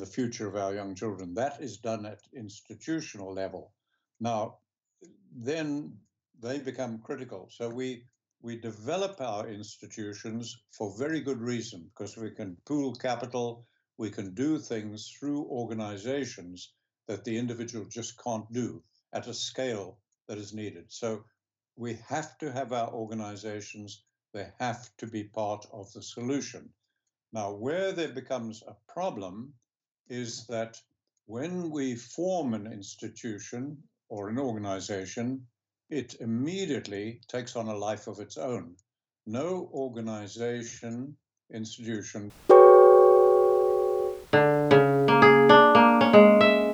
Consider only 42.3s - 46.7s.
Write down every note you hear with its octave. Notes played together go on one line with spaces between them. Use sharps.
F#4 G#4 B4 C#5 G5 C#6
D3
C#3
A#3
G#4
D4
A#3
C#4
G#3
E5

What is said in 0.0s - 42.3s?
the future of our young children. That is done at institutional level. Now, then they become critical. So we we develop our institutions for very good reason because we can pool capital, we can do things through organizations that the individual just can't do at a scale that is needed. So we have to have our organizations, they have to be part of the solution. Now, where there becomes a problem is that when we form an institution or an organization, it immediately takes on a life of its own. No organization, institution